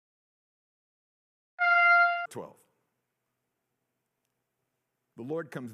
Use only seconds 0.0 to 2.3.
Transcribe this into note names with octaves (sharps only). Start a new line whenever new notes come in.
F5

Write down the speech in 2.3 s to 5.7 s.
12. The Lord comes